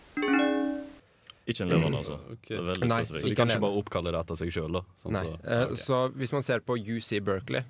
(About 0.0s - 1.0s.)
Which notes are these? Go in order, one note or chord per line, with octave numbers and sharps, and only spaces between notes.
D4
G#4
C#4
D#4
D5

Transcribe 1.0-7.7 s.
Ikke en levende, altså. Ok. Det veldig Nei, Så de kan ikke bare oppkalle det etter seg sjøl, da? Sånn Nei. så- okay. Så hvis man ser på UC Berkeley,